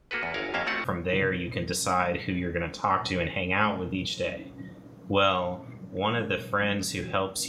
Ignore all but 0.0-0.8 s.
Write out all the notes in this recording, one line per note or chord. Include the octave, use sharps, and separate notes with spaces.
A#3 F#4 A4 B4
E2
G1 A#4 C#5 F5
F2 A#3 C#4 E5 F5
A3 C4 F4 F#4 F#5